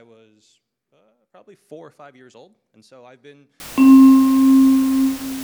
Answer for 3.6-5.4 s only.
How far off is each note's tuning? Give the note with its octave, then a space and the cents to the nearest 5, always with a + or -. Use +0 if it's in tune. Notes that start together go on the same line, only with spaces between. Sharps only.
C4 +30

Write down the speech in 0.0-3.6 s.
was uh, probably four or five years old, and so I've been,